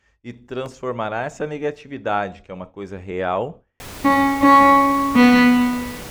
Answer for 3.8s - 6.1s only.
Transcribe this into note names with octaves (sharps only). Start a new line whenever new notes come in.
C#4
C#4
B3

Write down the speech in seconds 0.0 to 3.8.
e transformará essa negatividade, que é uma coisa real,